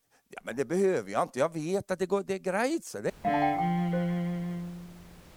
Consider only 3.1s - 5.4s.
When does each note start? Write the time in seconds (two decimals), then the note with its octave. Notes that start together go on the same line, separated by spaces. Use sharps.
3.25 D3 F5
3.34 A5
3.42 G5
3.58 F3 G5
3.93 C5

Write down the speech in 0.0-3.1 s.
Ja, men det behöver jag inte, jag vet att det, går, det är grejt, det